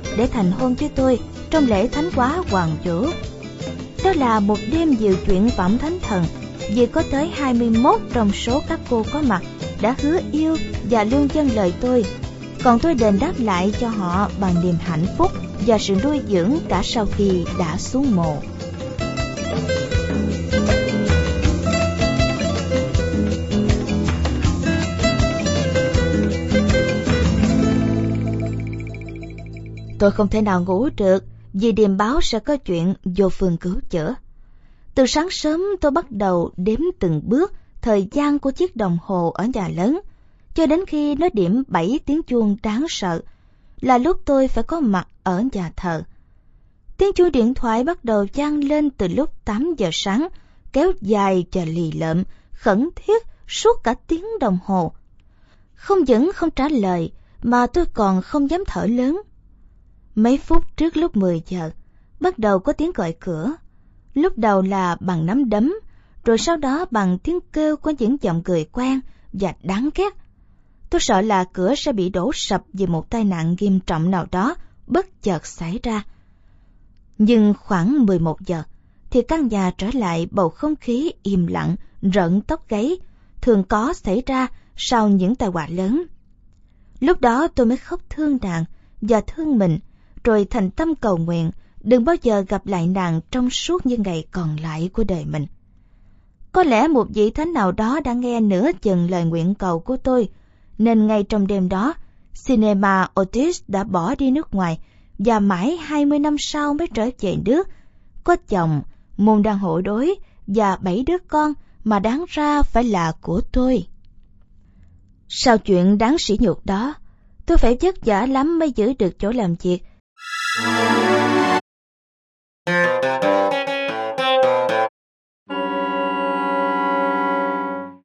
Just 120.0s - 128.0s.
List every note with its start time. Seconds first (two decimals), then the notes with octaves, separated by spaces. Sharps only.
120.16 E6 F6 G#6 A6 B6
120.54 A2 A#3 A5 B5 D6 G#6
120.84 D4 F#4
121.26 F#2 F#4 A5 C6
122.67 F3
122.84 B2
123.03 C3
123.22 G2
123.51 C#4
123.67 C#4
123.88 A2
124.18 C4
124.43 B2
124.69 A2
125.50 G2 F#3 C#4 B5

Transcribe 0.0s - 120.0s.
để thành hôn với tôi trong lễ thánh quá hoàng chủ. Đó là một đêm dự chuyện phẩm thánh thần, vì có tới 21 trong số các cô có mặt đã hứa yêu và luôn dâng lời tôi. Còn tôi đền đáp lại cho họ bằng niềm hạnh phúc và sự nuôi dưỡng cả sau khi đã xuống mồ. Tôi không thể nào ngủ được vì điềm báo sẽ có chuyện vô phương cứu chữa. Từ sáng sớm tôi bắt đầu đếm từng bước thời gian của chiếc đồng hồ ở nhà lớn, cho đến khi nó điểm 7 tiếng chuông đáng sợ, là lúc tôi phải có mặt ở nhà thờ. Tiếng chuông điện thoại bắt đầu vang lên từ lúc 8 giờ sáng, kéo dài và lì lợm, khẩn thiết suốt cả tiếng đồng hồ. Không những không trả lời, mà tôi còn không dám thở lớn. Mấy phút trước lúc 10 giờ, bắt đầu có tiếng gọi cửa. Lúc đầu là bằng nắm đấm, rồi sau đó bằng tiếng kêu của những giọng cười quen và đáng ghét. Tôi sợ là cửa sẽ bị đổ sập vì một tai nạn nghiêm trọng nào đó bất chợt xảy ra. Nhưng khoảng 11 giờ, thì căn nhà trở lại bầu không khí im lặng, rợn tóc gáy, thường có xảy ra sau những tai họa lớn. Lúc đó tôi mới khóc thương nàng và thương mình, rồi thành tâm cầu nguyện đừng bao giờ gặp lại nàng trong suốt những ngày còn lại của đời mình. Có lẽ một vị thánh nào đó đã nghe nửa chừng lời nguyện cầu của tôi, nên ngay trong đêm đó, Cinema Otis đã bỏ đi nước ngoài và mãi 20 năm sau mới trở về nước. Có chồng, môn đang hộ đối và bảy đứa con mà đáng ra phải là của tôi. Sau chuyện đáng sỉ nhục đó, tôi phải vất vả lắm mới giữ được chỗ làm việc